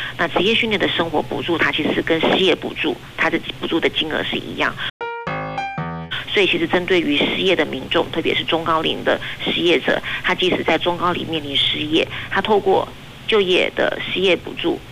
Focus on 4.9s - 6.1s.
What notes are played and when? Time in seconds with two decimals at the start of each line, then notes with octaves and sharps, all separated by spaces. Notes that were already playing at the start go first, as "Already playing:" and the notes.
5.01 A#4
5.27 G#1
5.58 G5
5.78 E2